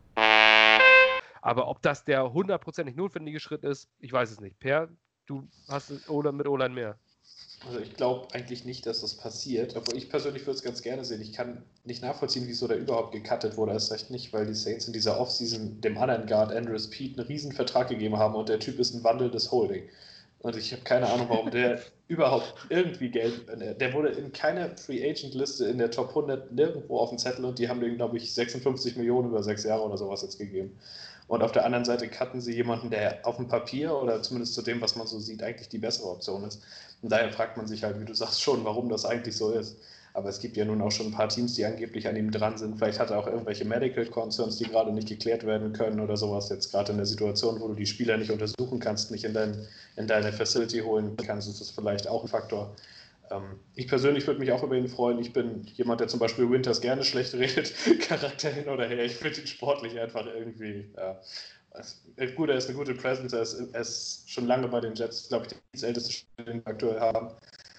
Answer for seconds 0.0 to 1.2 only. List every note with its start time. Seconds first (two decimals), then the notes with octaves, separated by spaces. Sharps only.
0.18 A2
0.79 C5